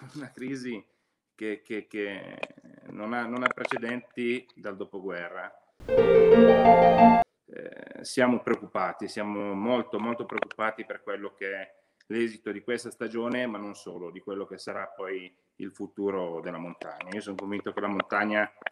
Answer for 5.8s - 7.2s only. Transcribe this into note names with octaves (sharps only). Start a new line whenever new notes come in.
C5
F3 G4 A#4
A4 C5
A#3 G4 A#4
D#5 G5
F3 F5 A5
D#5 G5
A#3 F5 A5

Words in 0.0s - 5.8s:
una crisi che, che, che non, ha, non, ha, precedenti dal dopoguerra.